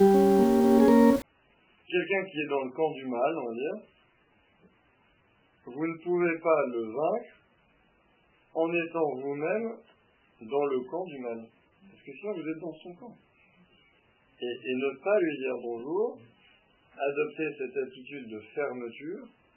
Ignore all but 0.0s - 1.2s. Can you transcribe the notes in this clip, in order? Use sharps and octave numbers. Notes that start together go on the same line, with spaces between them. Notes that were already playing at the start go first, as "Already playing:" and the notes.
Already playing: G3 G4
C#4
A#3
C#4
G#4
A#3 A#4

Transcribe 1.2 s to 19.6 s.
quelqu'un qui est dans le camp du mal, on va dire, vous ne pouvez pas le vaincre en étant vous-même dans le camp du mal. Parce que sinon, vous êtes dans son camp. Et, ne pas lui dire bonjour, adopter cette attitude de fermeture.